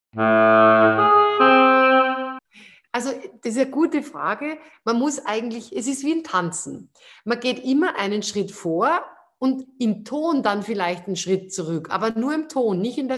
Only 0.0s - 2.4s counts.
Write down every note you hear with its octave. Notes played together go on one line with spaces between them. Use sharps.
A2
G#4
C4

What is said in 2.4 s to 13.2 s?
Also, das ist eine gute Frage. Man muss eigentlich, es ist wie ein Tanzen. Man geht immer einen Schritt vor und im Ton dann vielleicht einen Schritt zurück, aber nur im Ton, nicht in der